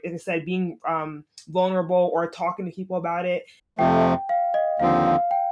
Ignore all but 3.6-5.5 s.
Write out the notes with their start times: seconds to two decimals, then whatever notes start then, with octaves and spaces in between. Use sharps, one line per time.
3.78 F2 C3 F3 A3 G5
4.29 F5
4.54 D#5
4.79 D#2 D3 F3 C4 F5
5.06 F5
5.31 G5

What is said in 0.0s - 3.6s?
I said, being um, vulnerable or talking to people about it